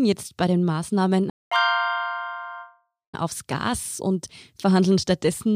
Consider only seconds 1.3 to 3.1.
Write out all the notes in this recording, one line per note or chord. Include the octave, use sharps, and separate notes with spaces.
F5 A#5 C6 D6 F6 G6